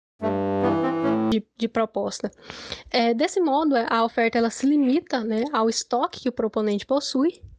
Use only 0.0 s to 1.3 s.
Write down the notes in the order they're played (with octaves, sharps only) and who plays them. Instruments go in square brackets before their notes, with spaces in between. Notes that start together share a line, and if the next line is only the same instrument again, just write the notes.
[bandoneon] G2 A3
E3 B3
C4
A2 C#4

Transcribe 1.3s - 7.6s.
de, de proposta. É, desse modo, a oferta ela se limita né, ao estoque que o proponente possui